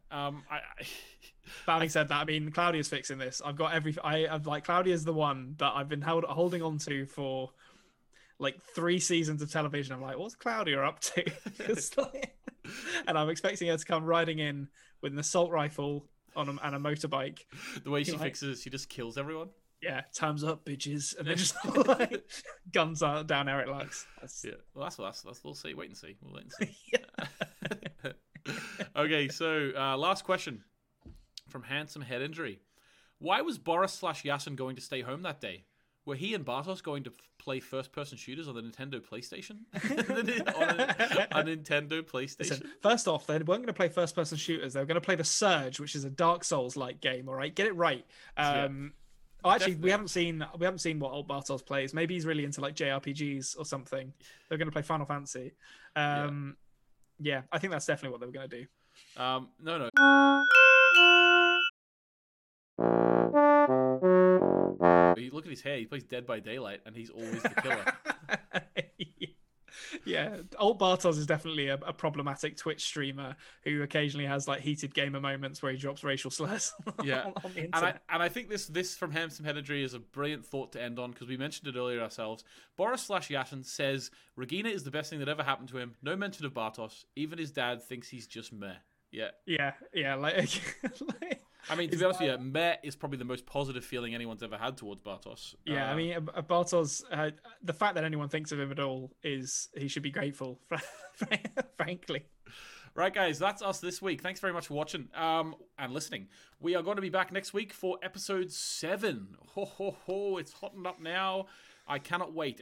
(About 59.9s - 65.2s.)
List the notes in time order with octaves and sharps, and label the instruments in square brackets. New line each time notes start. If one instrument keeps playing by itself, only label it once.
[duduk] C#4 [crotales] F#6
[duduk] C5 [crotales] F6 E7
[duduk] F4 [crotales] E7 F#7
[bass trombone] A#1
D4
C3
F#3
F#1
F2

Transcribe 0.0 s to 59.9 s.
Um, I, I having said that, I mean Claudia's fixing this. I've got every. I, I've like Claudia's the one that I've been held holding on to for like three seasons of television. I'm like, what's Claudia up to? Like- and I'm expecting her to come riding in with an assault rifle on a, and a motorbike. The way she Like- fixes, she just kills everyone. Yeah, time's up, bitches, and then just like guns out down Erit Lux. That's, Yeah, well, that's that's, that's we'll see. Wait and see. We'll wait and see. okay, so uh, last question from Handsome Head Injury: Why was Boris slash Yasin going to stay home that day? Were he and Bartosz going to play first-person shooters on the Nintendo PlayStation? on a, a Nintendo PlayStation. Listen, first off, they weren't going to play first-person shooters. They were going to play the Surge, which is a Dark Souls-like game. All right, get it right. Um, oh, actually, Definitely. we haven't seen we haven't seen what old Bartosz plays. Maybe he's really into like JRPGs or something. They're going to play Final Fantasy. Um, yeah. I think that's definitely what they were going to do. Um, no, no.